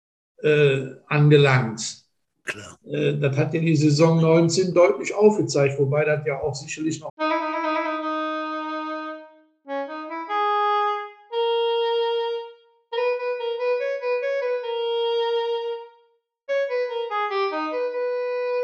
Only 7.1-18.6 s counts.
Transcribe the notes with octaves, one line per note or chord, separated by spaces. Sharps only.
D#4
E4
D#4
E4
D#4
E4
D#4
D#4
C#4
D#4
E4
G#4
A#4
A#4
B4
B4
A#4
B4
C#5
B4
C#5
B4
A#4
C#5
B4
A#4
G#4
G4
D#4
B4
B4